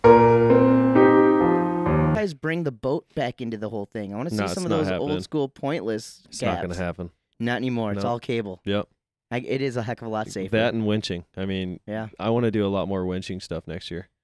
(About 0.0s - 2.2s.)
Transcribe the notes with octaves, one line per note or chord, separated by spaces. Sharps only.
A#2 A#4
C4
D#4 G4
F3
D#2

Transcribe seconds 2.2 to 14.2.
guys bring the boat back into the whole thing. I want to see No, some it's of not those happening. old school pointless It's not gaps. gonna happen. Not anymore. It's No. all cable. Yep. I, it is a heck of a lot safer. That and winching. I mean, yeah. I want to do a lot more winching stuff next year.